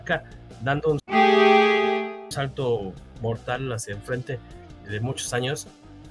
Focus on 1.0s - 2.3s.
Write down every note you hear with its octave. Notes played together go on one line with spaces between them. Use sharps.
A3 G4 G#4